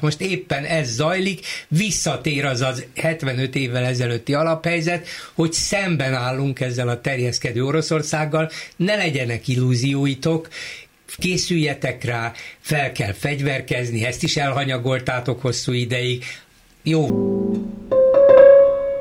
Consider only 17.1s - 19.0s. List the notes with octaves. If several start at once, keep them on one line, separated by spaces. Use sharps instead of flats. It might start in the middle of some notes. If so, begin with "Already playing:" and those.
Already playing: A2 G3 B3
C5
C#5
C5
C#5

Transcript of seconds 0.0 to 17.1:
most éppen ez zajlik, visszatér az az 75 évvel ezelőtti alaphelyzet, hogy szemben állunk ezzel a terjeszkedő Oroszországgal, ne legyenek illúzióitok, készüljetek rá, fel kell fegyverkezni, ezt is elhanyagoltátok hosszú ideig, jó